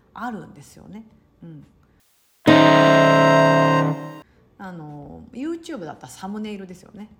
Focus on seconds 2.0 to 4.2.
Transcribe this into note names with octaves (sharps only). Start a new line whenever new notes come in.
D#3 C#4 D#4 C5 E5 A#5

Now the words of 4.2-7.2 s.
あの YouTube だったらサムネイルですよね。